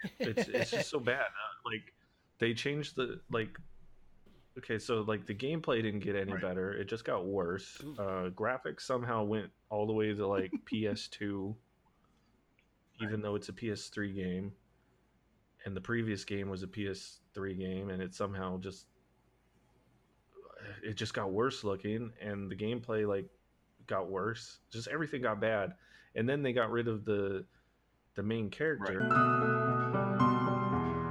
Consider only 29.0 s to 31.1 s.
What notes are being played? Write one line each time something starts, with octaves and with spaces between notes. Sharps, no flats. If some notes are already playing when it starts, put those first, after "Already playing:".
Already playing: B2 A3 F#6
E6
B2 D#6
A3
B2
G3
B2 C6
G3
E2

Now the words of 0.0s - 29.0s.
it's it's just so bad. Uh, Like they changed the like. Okay, so like the gameplay didn't get any Right. better; it just got worse. Uh, graphics somehow went all the way to like PS2, even though it's a PS3 game, and the previous game was a PS3 game, and it somehow just it just got worse looking, and the gameplay like got worse. Just everything got bad, and then they got rid of the the main character,